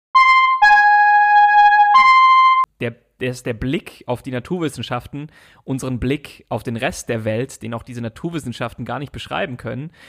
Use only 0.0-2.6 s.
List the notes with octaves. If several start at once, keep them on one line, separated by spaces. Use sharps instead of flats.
C6
G#5
C6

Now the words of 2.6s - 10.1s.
der, der ist der Blick auf die Naturwissenschaften, unseren Blick auf den Rest der Welt, den auch diese Naturwissenschaften gar nicht beschreiben können,